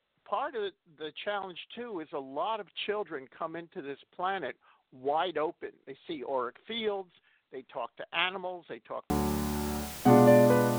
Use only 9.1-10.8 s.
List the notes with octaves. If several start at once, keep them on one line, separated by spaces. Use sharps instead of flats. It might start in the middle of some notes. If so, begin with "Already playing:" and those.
Already playing: D2 D3 F#3 D4
B2 G#3 D4 F4 F#5
D5
B4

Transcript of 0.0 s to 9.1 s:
part of the challenge too is a lot of children come into this planet wide open. They see auric fields, they talk to animals, they talk